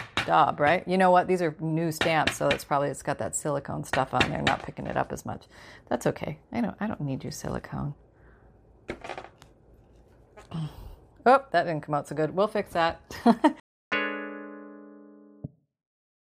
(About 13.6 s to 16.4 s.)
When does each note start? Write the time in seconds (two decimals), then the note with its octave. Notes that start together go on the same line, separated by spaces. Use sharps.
13.92 G#3 D4 A4 B4 C#5